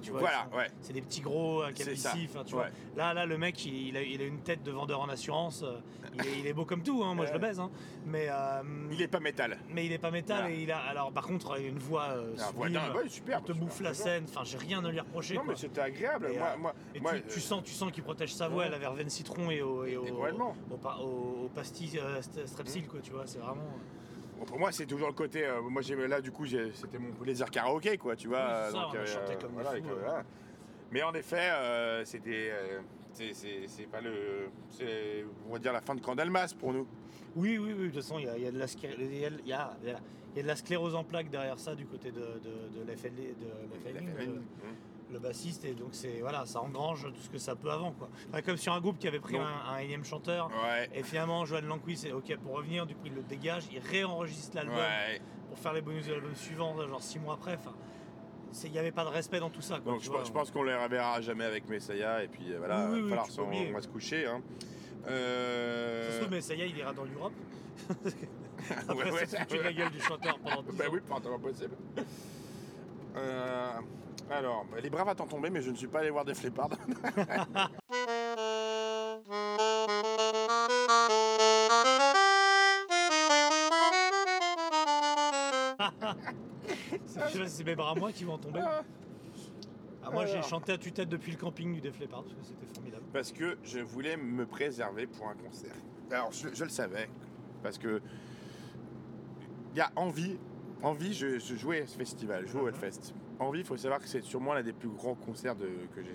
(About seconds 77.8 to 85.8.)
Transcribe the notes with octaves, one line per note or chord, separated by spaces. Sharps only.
B3
A#3
A3
G#3
A3
G#3
A3
A3
A3
A#3
B3
A#3
A3
A3
A#3
C4
C#4
G4
F4
D#4
D4
D#4
E4
F4
F#4
G4
F#4
F4
E4
D#4
D4
D4
D4
C#4
C4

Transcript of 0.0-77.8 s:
Tu vois, Voilà, sont- ouais. C'est des petits gros, calvitie, enfin, tu ouais. vois. Là, là, le mec, il, il a, il a une tête de vendeur en assurance. Il est, il est beau comme tout, hein, moi je le baise. hein. Mais, euh, Il est pas métal. mais il est pas métal Voilà. et il a. Alors, par contre, une voix Ah, ouais, ouais, super. il te bouffe la scène. Enfin, j'ai rien à lui reprocher. Non, quoi. mais c'était agréable. Et, moi, moi, Et moi, tu, tu sens, tu sens qu'il protège sa voix à la verveine citron et au, et au, au, au- au pastis euh, st- strepsil, quoi, tu vois, c'est vraiment. bon, pour moi, c'est toujours le côté. euh, moi, j'ai, là, du coup, c'était mon plaisir karaoké, quoi, tu vois. Oui, c'est ça, donc, on a chanté comme voilà, fous, euh. voilà. Mais en effet, euh, c'était, euh, c'est- pas le. C'est, on va dire, la fin de Candalmas pour nous. Oui, oui, oui, de toute façon, il y a, y a de la sclé- il y a- y a- de la sclérose en plaques derrière ça du côté de, de, de de La le, bassiste, et donc c'est voilà, ça engrange tout ce que ça peut avant. Quoi. Enfin, comme sur un groupe qui avait pris un, un énième chanteur, Ouais. et finalement, Johan Lanqui, c'est ok pour revenir, du coup, il le dégage, il réenregistre l'album Ouais. pour faire les bonus de l'album suivant, genre six mois après. Enfin, il n'y avait pas de respect dans tout ça. Quoi, Donc je, vois. pense- je pense qu'on les reverra jamais avec Messiah et puis euh, voilà, Oui, oui, falloir on va se coucher. Hein. Ça se Euh... trouve, ça est, il ira dans l'Europe. Après, Ouais, de la gueule du chanteur pendant 10 Bah ans. oui, possible. Euh, alors, bah, les braves attendent tomber, mais je ne suis pas allé voir des flépards.